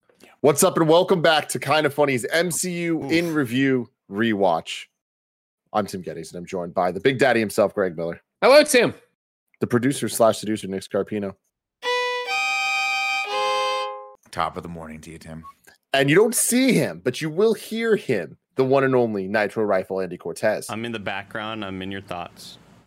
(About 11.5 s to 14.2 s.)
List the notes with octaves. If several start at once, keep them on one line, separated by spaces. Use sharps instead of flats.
B4
G5 D#6
G#4 C5